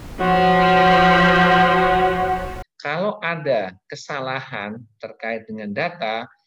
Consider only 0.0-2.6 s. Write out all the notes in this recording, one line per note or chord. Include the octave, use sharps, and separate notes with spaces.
F3 F#4 C#5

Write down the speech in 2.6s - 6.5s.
kalau ada kesalahan terkait dengan data,